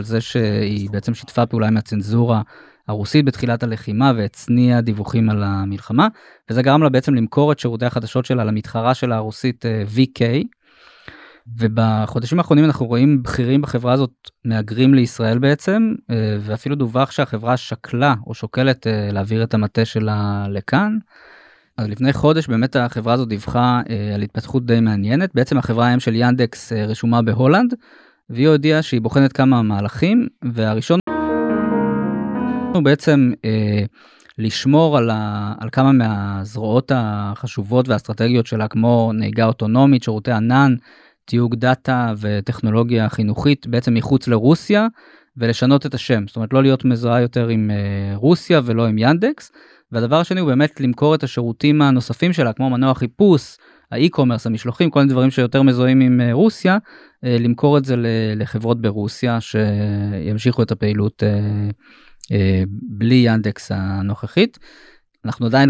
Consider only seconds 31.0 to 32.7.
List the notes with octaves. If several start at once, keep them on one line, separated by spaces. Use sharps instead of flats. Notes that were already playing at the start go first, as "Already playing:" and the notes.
D#2 D#4
A#3
D#2
G#3
C#3 A#3
F3
F2 B3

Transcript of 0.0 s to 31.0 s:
זה שהיא בעצם שיתפה פעולה עם הצנזורה הרוסית בתחילת הלחימה והצניעה דיווחים על המלחמה, וזה גרם לה בעצם למכור את שירותי החדשות שלה למתחרה שלה הרוסית VK. ובחודשים האחרונים אנחנו רואים בכירים בחברה הזאת מהגרים לישראל בעצם אה, ואפילו דווח שהחברה שקלה או שוקלת אה, להעביר את המטה שלה לכאן. אז לפני חודש באמת החברה הזאת דיווחה אה, על התפתחות די מעניינת בעצם החברה האם של ינדקס רשומה בהולנד והיא הודיעה שהיא בוחנת כמה מהלכים והראשון